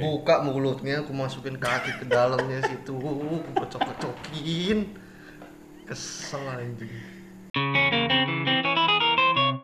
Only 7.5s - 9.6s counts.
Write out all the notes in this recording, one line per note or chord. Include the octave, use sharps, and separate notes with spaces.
C#3
E2 C#4
C#3 A#3
C#3 C4
E3
E3 C4
E3 C#4
E4
E2
G#4
E3 A#4
E3 C5
C3 C#5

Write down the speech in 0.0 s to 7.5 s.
buka mulutnya aku masukin kaki ke dalamnya situ ku kocok-kocokin kesel anjing